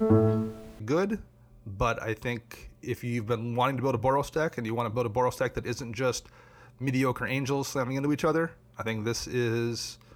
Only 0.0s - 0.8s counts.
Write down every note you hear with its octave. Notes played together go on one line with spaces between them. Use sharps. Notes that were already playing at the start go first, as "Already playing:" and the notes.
Already playing: A3
A2